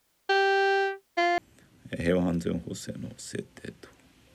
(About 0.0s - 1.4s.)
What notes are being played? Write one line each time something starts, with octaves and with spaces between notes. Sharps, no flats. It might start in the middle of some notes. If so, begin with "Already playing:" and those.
G4
F4